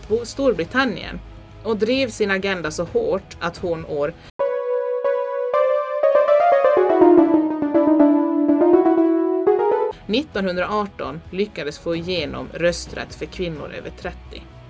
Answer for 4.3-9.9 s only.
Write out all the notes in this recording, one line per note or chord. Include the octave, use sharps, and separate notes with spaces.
B4 C#5
B4 C#5
C5 D5
C#5 D#5
C5 D5
D5 E5
D#5 F5
C#5 D#5
C5 D5
F#4 G#4
E4 F#4
D#4 F4
D4 E4
D#4
D#4
D4
D4 E4
D#4
D4 E4
D4 E4
D#4 F4
E4 F#4
E4 F#4
E4 F#4
F#4 G#4
G#4 A#4
A4 B4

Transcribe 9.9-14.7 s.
1918 lyckades få igenom rösträtt för kvinnor över 30.